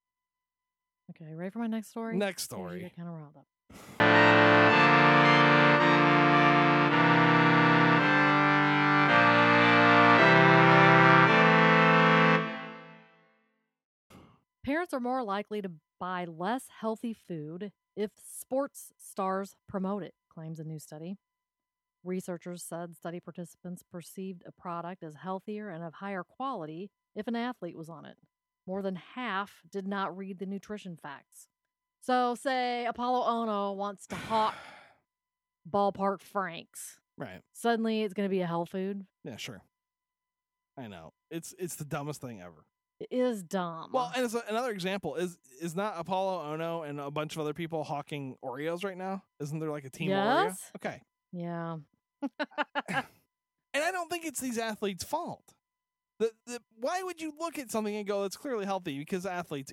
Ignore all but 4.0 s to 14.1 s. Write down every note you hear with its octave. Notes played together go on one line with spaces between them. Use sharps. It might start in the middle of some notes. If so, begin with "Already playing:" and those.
Already playing: A2 F3 A3 D4
A#5
D3 F3 A#3 D4 A5
C6
D3 F3 A#3 A#5
D5
C3 E3 A#3 D4
D3 G3 D4 C5
A#2 F3 A#3 D4 C5
D5
C3 E3 G3 E5
D5
E3 A3 C4 D5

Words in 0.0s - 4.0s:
Okay, ready for my next story? Next story. kind of riled up.